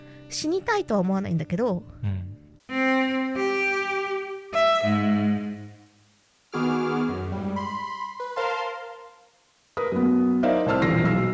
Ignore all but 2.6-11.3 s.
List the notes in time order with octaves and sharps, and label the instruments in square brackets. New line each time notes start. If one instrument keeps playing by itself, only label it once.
[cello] C4
G4
E5
G#2
[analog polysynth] D#3 B3 F#4 G#4 D6 F6
F#2
G#2 G3
B5 C6
B4
A#4 C5 F5 A5 C6
[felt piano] A#4 B4 D#6
F#2 B3
D#4 A#4 C5 D5 E5 F5
C2 A2 C5 A5 E6 F6
E1 A#1 A#6 C7
B1 E6 C7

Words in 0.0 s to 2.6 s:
死にたいとは思わないんだけどうん。